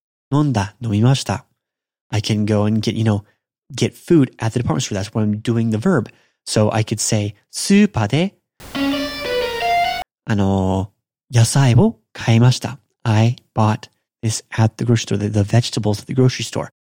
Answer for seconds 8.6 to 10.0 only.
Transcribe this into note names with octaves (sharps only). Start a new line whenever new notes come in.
C#4
D5
B4
A#4
F5
F#5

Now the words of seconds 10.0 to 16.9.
あの、野菜を買いました。I bought this at the grocery store, the, the vegetables at the grocery store.